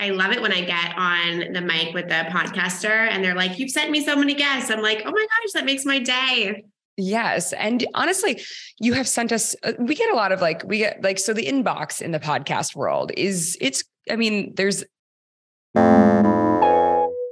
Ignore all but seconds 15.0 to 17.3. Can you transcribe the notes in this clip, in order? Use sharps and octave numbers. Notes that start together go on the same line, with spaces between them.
F2 A2 A3 C4 G5
G#3
F2 D#4 B5
B4 C#5 G#5